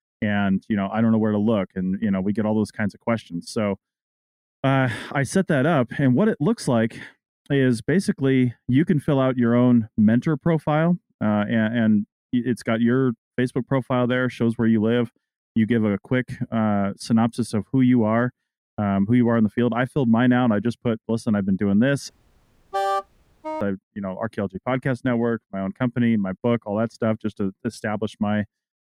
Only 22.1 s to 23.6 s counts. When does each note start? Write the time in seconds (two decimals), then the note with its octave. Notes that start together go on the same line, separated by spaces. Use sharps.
22.73 G4 D5 G5
23.45 D#4